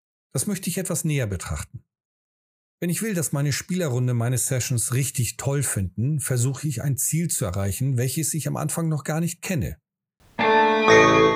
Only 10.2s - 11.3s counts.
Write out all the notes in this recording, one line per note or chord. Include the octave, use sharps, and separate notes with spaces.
A3 A#3 D4 A5
A1 C#3 C#6 D#6 A#6 C7